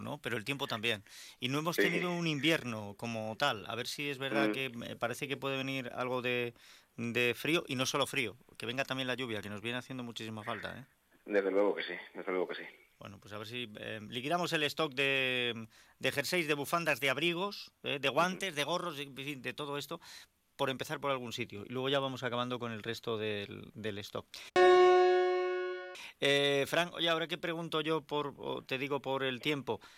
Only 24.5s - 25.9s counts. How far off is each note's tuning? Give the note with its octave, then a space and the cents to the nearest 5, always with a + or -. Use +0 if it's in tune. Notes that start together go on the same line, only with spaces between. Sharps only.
F#4 -30 C#5 +0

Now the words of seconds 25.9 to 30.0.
Eh, Frank, oye, ahora que pregunto yo, por, o te digo por el tiempo,